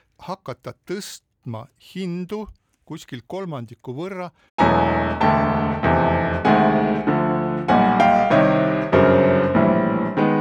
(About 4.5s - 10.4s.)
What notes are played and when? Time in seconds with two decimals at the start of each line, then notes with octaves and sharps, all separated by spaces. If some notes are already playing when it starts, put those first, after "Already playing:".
4.58 E1 E2 B2 F#3 A3 G#5 A#5
5.21 E1 D2 D3 G5 A5
5.83 F1 E2 C3
6.45 D2 C3 D#3 G#3 F#5 G#5
7.07 D2 D3 F3
7.68 B1 A#2 G3 F#5 G#5
8.00 F5 G5
8.30 C2 C3 D#3 C#5 D#5
8.92 G1 F#2 C#3 F#3 A#4 C5
9.54 A#1 A2 E3 G3
10.17 D#3 G#3 B3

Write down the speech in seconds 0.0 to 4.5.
hakata tõstma hindu kuskil kolmandiku võrra